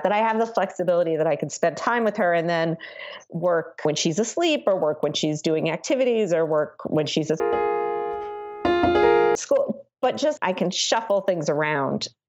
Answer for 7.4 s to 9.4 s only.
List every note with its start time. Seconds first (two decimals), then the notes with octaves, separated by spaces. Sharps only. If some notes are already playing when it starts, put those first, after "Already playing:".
Already playing: F4 G#4 A#4
7.53 G#4
8.65 F4
8.83 F4
8.95 G#4
9.03 A#4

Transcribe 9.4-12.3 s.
school. But just I can shuffle things around